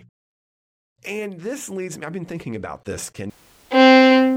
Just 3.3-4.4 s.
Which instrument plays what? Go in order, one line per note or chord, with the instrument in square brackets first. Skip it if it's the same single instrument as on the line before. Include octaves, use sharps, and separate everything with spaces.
[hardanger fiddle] C4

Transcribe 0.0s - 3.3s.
And this leads me. I've been thinking about this, Ken.